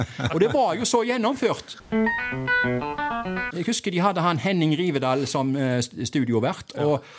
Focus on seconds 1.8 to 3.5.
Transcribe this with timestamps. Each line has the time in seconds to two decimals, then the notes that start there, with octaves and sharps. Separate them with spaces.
1.92 A3
2.06 A#5
2.18 B3
2.32 C3
2.48 B4
2.64 B2
2.81 D3
2.98 D4
3.11 A#3
3.25 F#3
3.36 B3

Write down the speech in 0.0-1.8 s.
Og det var jo så gjennomført.